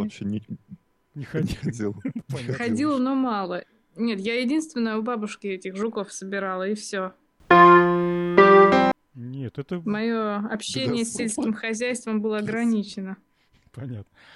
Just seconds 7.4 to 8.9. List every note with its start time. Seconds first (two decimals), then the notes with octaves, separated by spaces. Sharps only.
7.50 F3 F4
8.37 G3 G4
8.72 C4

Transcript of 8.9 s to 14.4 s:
Нет, это... Мое общение с сельским хозяйством было ограничено. Понятно.